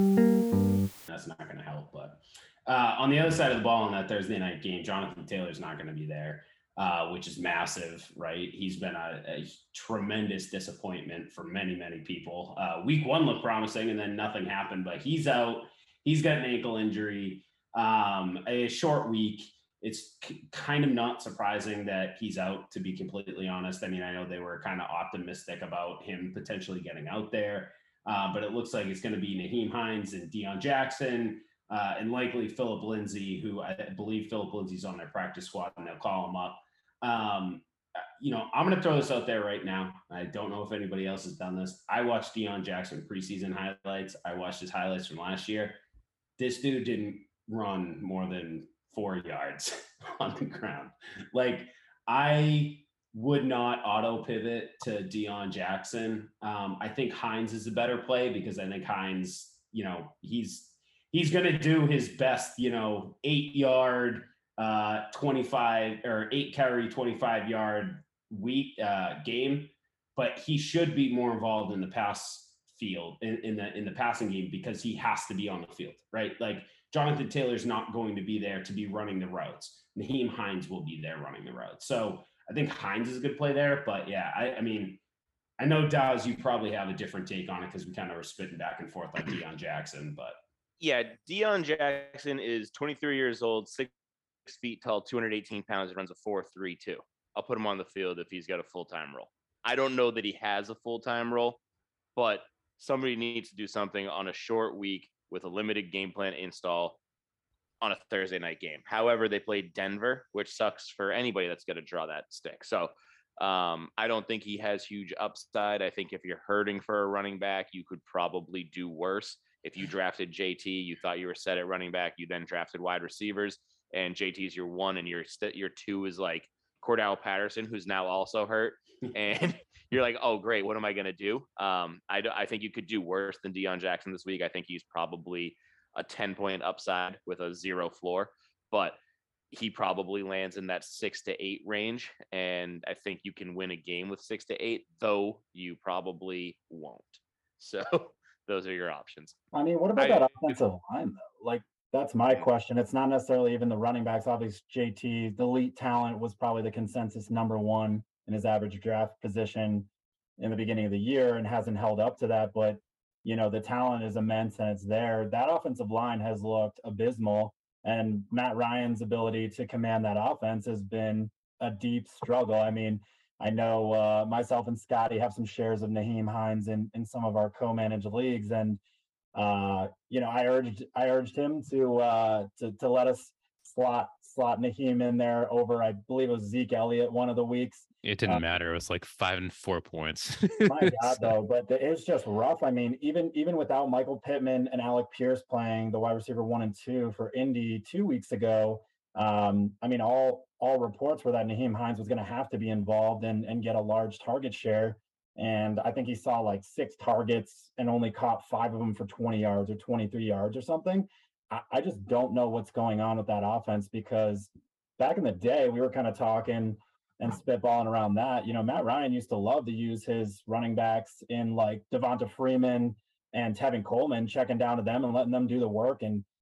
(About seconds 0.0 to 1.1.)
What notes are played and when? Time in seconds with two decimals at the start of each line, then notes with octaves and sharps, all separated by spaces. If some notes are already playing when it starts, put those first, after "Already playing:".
Already playing: G3
0.17 A#3
0.52 G2